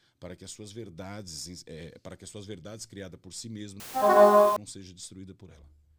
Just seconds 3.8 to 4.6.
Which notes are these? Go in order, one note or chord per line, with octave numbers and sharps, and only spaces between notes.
C4
G#3
F#4
G#3